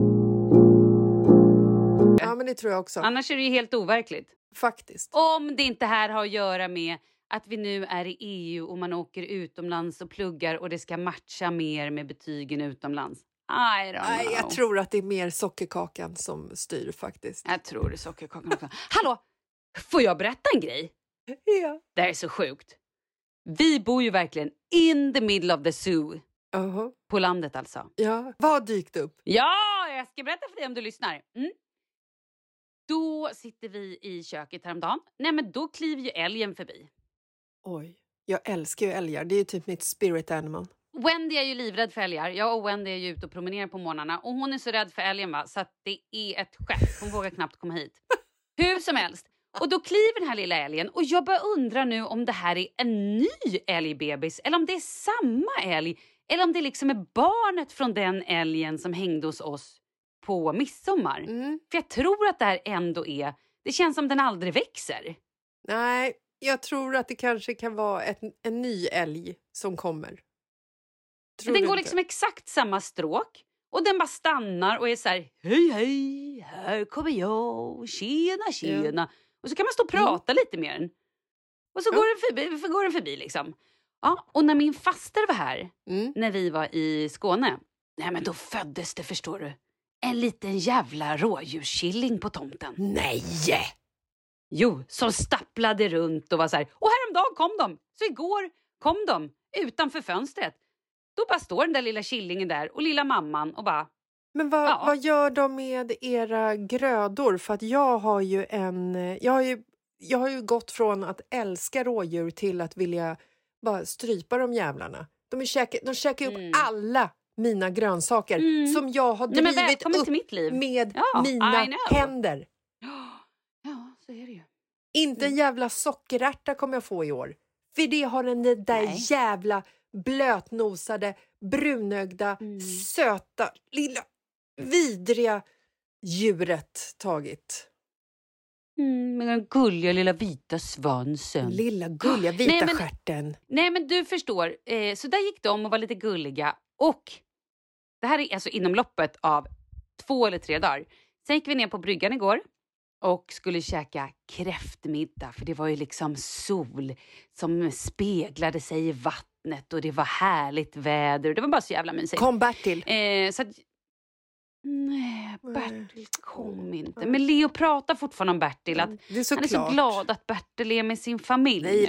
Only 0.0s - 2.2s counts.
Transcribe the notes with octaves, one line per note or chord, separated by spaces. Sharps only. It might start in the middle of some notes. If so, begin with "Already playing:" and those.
Already playing: A#1 A#2 G#3
A#1 A#2 G#3
A#1 A#2 G#3
A#2 G#3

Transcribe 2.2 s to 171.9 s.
Ja, men det tror jag också. Annars är det ju helt overkligt. Faktiskt. Om det inte här har att göra med att vi nu är i EU och man åker utomlands och pluggar och det ska matcha mer med betygen utomlands. I don't know. jag tror att det är mer sockerkakan som styr faktiskt. Jag tror det är sockerkakan också. Hallå! Får jag berätta en grej? Ja. Det här är så sjukt. Vi bor ju verkligen in the middle of the zoo. Jaha. På landet alltså. Ja. Vad har dykt upp? Ja, jag ska berätta för dig om du lyssnar. Mm. Då sitter vi i köket häromdagen. Nej, men då kliver ju älgen förbi. Oj, jag älskar ju älgar. Det är ju typ mitt spirit animal. Wendy är ju livrädd för älgar. Jag och Wendy är ju ute och promenerar på morgnarna och hon är så rädd för älgen va, så att det är ett skämt. Hon vågar knappt komma hit. Hur som helst. Och då kliver den här lilla älgen och jag bara undrar nu om det här är en ny älgbebis eller om det är samma älg eller om det liksom är barnet från den älgen som hängde hos oss på midsommar. Mm. För jag tror att det här ändå är, det känns som den aldrig växer. Nej, jag tror att det kanske kan vara ett, en ny älg som kommer. Tror den går inte? liksom exakt samma stråk och den bara stannar och är så här hej hej, här kommer jag, tjena tjena. Och så kan man stå och prata lite med den. Och så Ja. går, den förbi, går den förbi liksom. Ja, och när min faster var här, Mm. när vi var i Skåne, nej men då föddes det förstår du. En liten jävla rådjurskilling på tomten. Nej! Jo, som stapplade runt och var så här. Och häromdagen kom de! Så igår kom de utanför fönstret. Då bara står den där lilla killingen där och lilla mamman och bara Men vad, Ja. vad gör de med era grödor? För att jag har ju en... Jag har ju, jag har ju gått från att älska rådjur till att vilja bara strypa de jävlarna. De, käka, de käkar upp Mm. alla mina grönsaker Mm. som jag har Nej drivit välkommen upp med Ja, mina händer. Ja, så är det ju. Inte en jävla sockerärta kommer jag få i år. För det har den där Nej. jävla blötnosade, brunögda, Mm. söta, lilla, vidriga djuret tagit. Mm, med den gulliga lilla vita svansen. Lilla gulliga vita Nej, men- stjärten. Nej men du förstår, eh, så där gick de och var lite gulliga och det här är alltså inom loppet av två eller tre dagar. Sen gick vi ner på bryggan igår och skulle käka kräftmiddag för det var ju liksom sol som speglade sig i vattnet och det var härligt väder och det var bara så jävla mysigt. Kom Bertil. Eh, så att, nej, Bertil kom inte. Men Leo pratar fortfarande om Bertil. Att Det är så han är så glad att Bertil är med sin familj Nej,